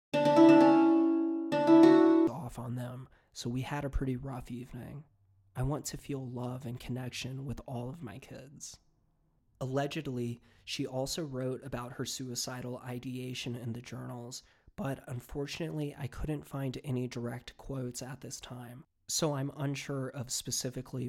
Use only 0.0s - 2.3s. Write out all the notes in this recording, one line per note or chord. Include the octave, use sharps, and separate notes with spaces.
D4
D4
E4
D4
C#4
D4
E4
F#4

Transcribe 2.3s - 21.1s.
off on them, so we had a pretty rough evening. I want to feel love and connection with all of my kids. Allegedly, she also wrote about her suicidal ideation in the journals, but unfortunately, I couldn't find any direct quotes at this time, so I'm unsure of specifically